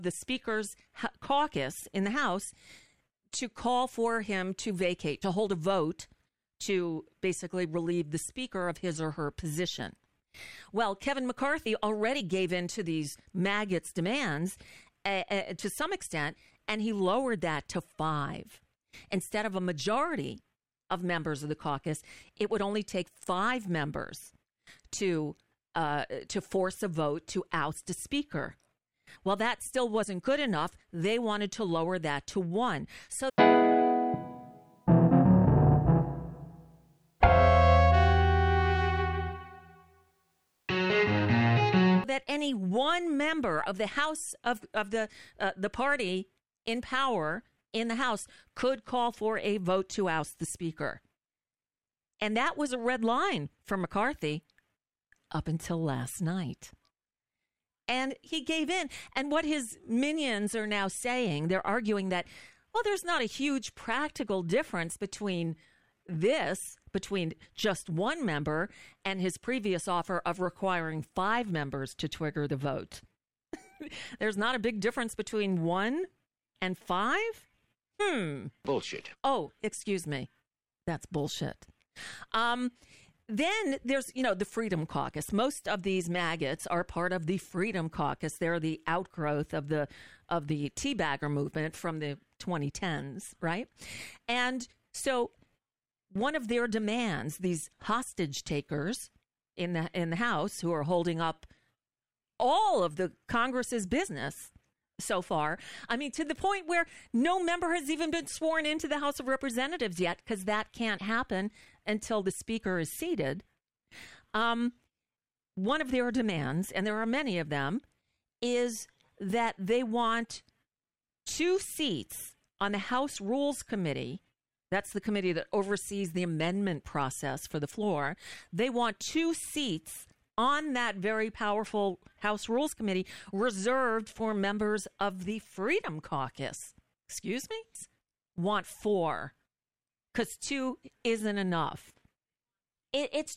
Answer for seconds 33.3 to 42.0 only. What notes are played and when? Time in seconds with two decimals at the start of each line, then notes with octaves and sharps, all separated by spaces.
33.38 G#3 B3 E4 G#4 F#5
34.88 B2 E3 F3
35.11 C#3 F3 C4
35.25 D2 A2 F#3
35.46 A#1 F#2 B2 D3
35.84 B1 C#3 E3
37.23 E2 C5 C#5 E5 F5
37.93 F#4 G4
40.70 F#3
40.90 G#3
41.07 G#2
41.30 A#2
41.57 G#4
41.74 F#3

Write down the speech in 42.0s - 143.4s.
that any one member of the House of of the uh, the party in power in the House could call for a vote to oust the speaker. And that was a red line for McCarthy up until last night. And he gave in. And what his minions are now saying, they're arguing that, well, there's not a huge practical difference between this, between just one member, and his previous offer of requiring five members to trigger the vote. there's not a big difference between one and five? Hmm. Bullshit. Oh, excuse me. That's bullshit. Um, then there's, you know, the Freedom Caucus. Most of these maggots are part of the Freedom Caucus. They're the outgrowth of the of the teabagger movement from the 2010s, right? And so one of their demands, these hostage takers in the in the House who are holding up all of the Congress's business so far. I mean, to the point where no member has even been sworn into the House of Representatives yet, because that can't happen until the Speaker is seated. Um, one of their demands, and there are many of them, is that they want two seats on the House Rules Committee. That's the committee that oversees the amendment process for the floor. They want two seats on that very powerful House Rules Committee reserved for members of the Freedom Caucus. Excuse me? Want four because two isn't enough. It, it's